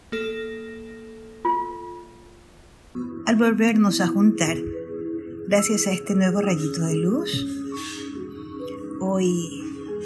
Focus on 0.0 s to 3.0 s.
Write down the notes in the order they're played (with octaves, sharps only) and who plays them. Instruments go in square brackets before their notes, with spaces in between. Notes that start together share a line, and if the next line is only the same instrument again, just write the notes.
[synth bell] A#3 A4 A#6
[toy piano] F4